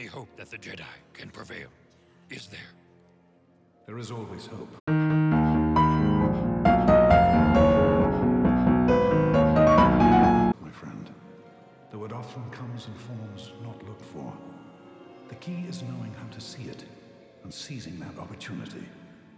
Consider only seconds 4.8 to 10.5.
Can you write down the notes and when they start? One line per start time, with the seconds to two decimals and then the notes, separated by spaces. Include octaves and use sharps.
4.87 D#3
5.10 D#3
5.31 D#2
5.54 D#2
5.76 D#3 B5
5.99 G#2
6.21 A#1
6.43 A#2
6.65 B1 F5
6.88 B1 D#5
7.10 F1 F5
7.33 D#2
7.55 F#1 C#5
7.77 C#3
8.00 B1
8.22 B2
8.45 B1
8.67 B1
8.88 G#1 B4
9.11 D#3
9.34 D#2 C#5
9.56 D#3 D#5
9.67 C#6
9.78 B1 B5
10.00 A#2 G#5
10.12 F#5
10.22 B1 G#5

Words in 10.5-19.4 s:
my friend, though it often comes in forms not looked for. The key is knowing how to see it and seizing that opportunity.